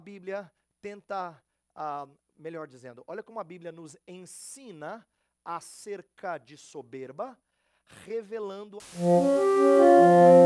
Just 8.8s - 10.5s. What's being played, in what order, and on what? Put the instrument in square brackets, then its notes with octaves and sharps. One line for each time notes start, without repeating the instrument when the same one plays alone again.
[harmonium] F3
C#4
G4
C#4
F4
F3
C4